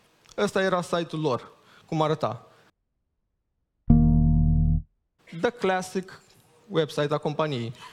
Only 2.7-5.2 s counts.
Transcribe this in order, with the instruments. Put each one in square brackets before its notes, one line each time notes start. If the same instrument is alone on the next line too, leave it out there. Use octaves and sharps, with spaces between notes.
[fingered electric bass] E1 D#3 A#3